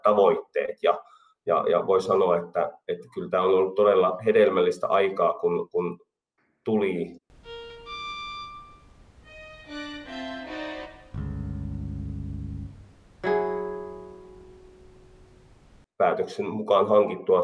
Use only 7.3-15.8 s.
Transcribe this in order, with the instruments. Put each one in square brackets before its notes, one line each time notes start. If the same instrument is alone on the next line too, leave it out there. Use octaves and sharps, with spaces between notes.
[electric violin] A#4
D6
[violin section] D#5
D4 D6 F#6 A#6
C4 F4 E5 A5 G6
D#4 E4 F#4 C5 D5 D#5
[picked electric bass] G1 C#2
[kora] F#3 E4 G#4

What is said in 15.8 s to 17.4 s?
päätöksen mukaan hankittua